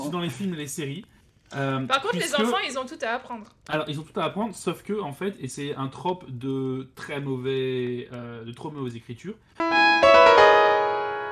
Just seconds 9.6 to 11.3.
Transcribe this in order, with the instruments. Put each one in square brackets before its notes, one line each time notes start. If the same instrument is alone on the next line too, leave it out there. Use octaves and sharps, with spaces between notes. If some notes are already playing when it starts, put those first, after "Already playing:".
Already playing: [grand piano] E4
[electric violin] G#5
[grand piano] C#5 [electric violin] E5
[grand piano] B4
A#4
[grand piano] G#4 [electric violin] D#5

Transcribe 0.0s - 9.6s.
dans les films et les séries. Euh, Par contre, les enfants, ils ont tout à apprendre. Alors, ils ont tout à apprendre, sauf que, en fait, et c'est un trope de très mauvais, euh, de trop mauvaise écriture,